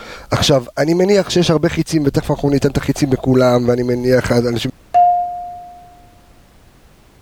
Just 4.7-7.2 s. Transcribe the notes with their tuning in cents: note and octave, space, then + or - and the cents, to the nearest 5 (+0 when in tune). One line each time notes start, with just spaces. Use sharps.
F5 +25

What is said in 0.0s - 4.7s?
עכשיו, אני מניח שיש הרבה חיצים, ותכף אנחנו ניתן את החיצים לכולם, ואני מניח, אנשים